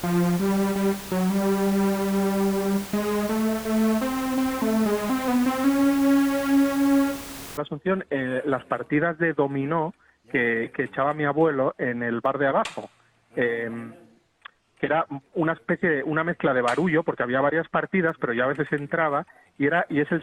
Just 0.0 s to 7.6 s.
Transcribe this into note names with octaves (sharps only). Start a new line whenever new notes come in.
F3
G3
G3
F#3
G3
G#3
A3
A3
C4
C4
A3
G#3
C4
B3
C4
C#4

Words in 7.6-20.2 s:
la Asunción, eh, las partidas de dominó que, echaba mi abuelo en el bar de abajo. Em, que era una especie de una mezcla de barullo porque había varias partidas pero yo a veces entraba y era y es el